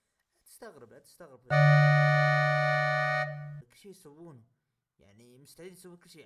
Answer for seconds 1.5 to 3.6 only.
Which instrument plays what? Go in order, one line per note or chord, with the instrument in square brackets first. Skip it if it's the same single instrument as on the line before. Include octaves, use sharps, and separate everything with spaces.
[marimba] D3 [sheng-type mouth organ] D5 D#5 F#5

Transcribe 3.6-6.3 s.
كل شيء يسوونه. يعني مستعدين يسوون كل شيء.